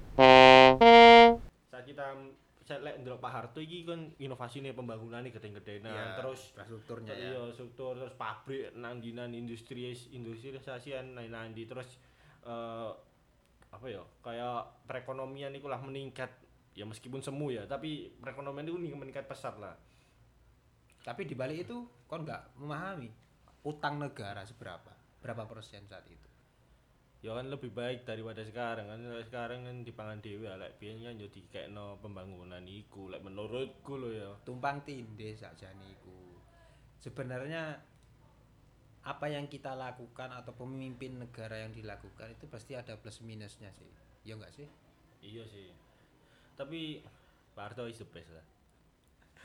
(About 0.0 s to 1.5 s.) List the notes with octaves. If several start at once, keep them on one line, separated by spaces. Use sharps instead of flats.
C3
A#3